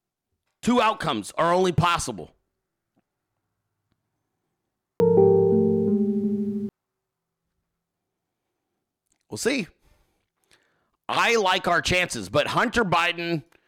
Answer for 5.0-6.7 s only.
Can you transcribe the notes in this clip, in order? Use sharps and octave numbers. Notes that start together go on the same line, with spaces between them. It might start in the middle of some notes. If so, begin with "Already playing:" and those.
Already playing: G#2 F3 A4 A#4
G#2 G4
A3
G#3
G#3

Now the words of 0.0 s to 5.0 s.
Two outcomes are only possible.